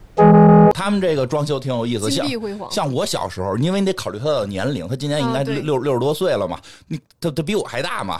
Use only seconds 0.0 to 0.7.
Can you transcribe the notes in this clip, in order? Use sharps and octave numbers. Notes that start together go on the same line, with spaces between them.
E3 G#3 G#4
G#4
G#4